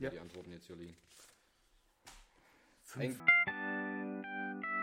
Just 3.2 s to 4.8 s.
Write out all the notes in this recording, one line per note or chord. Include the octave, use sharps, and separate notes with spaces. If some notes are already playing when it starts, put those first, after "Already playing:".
Already playing: E3 B3 E4
F5
G3 B3 D4 A5
G5
E5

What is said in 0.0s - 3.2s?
Ja. die Antworten jetzt hier liegen. Ein